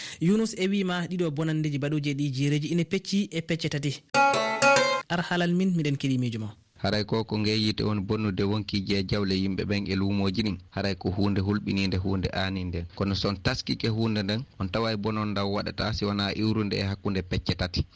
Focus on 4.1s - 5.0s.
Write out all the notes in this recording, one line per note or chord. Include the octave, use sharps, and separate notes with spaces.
C#4
A3
C#4
C5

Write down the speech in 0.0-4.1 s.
younus e wima ɗiɗo bonandeji baɗoji e ɗi jeereji ine pecci e pecce tati.